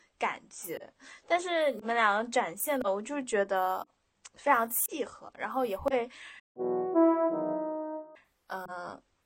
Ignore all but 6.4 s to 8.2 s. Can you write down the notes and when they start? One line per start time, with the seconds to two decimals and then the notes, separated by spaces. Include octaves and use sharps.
6.57 E2 B2 F#3 F#4
6.94 E4
7.30 E2 D#3 F#3 D#4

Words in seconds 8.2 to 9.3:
呃，